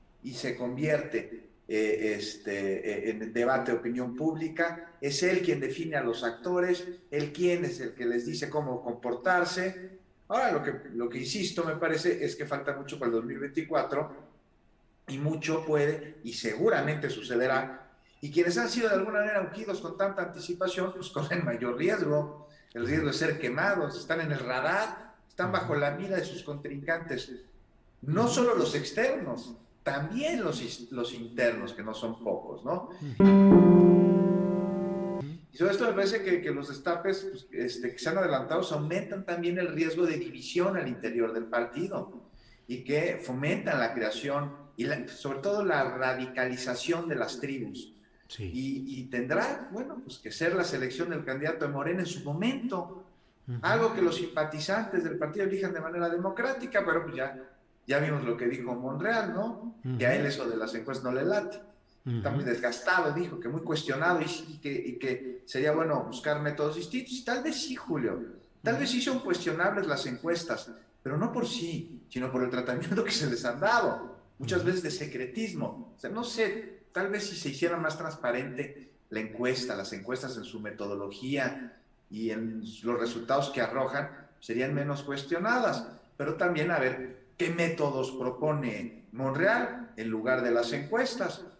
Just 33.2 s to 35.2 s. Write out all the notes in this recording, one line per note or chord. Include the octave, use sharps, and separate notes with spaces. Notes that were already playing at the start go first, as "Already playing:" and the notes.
Already playing: G3
F3